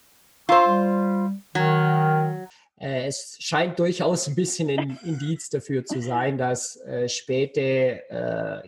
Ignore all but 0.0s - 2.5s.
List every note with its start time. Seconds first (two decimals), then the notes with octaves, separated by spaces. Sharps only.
0.49 F4 C5 A#5 C#6 E6
0.66 G3
1.55 D#3 F#3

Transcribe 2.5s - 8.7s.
äh, es scheint durchaus ein bisschen ein Indiz dafür zu sein, dass äh, späte, äh,